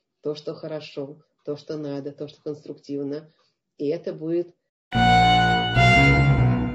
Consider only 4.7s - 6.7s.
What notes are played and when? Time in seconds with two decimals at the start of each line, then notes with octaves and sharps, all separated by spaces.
4.94 A#1 A#2 F#5
5.76 B1 B2 F5
5.96 C#2 C#3
6.17 C#2 C#3
6.37 B1 B2